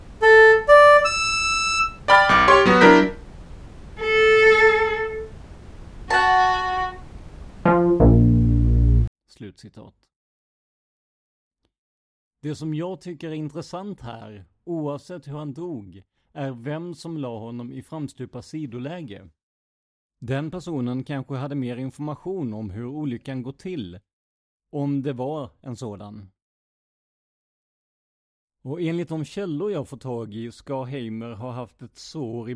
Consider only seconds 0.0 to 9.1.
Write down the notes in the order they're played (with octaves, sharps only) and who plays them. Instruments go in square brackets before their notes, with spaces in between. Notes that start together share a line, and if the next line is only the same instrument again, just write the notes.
[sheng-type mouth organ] A4
D5
E6
[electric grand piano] D5 G5 B5 F6 A6
B1 D6
G4 C#5 C6 C#6
F#3 B3 F#4
F#3 D4 E4 A#4 G6 B6
[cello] A4
[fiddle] F#4 [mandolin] F#5 A5
[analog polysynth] F3
A#1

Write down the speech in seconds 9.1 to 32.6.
Slutcitat. Det som jag tycker är intressant här, oavsett hur han dog, är vem som la honom i framstupa sidoläge. Den personen kanske hade mer information om hur olyckan gått till, om det var en sådan. Och enligt de källor jag fått tag i ska Heimer ha haft ett sår i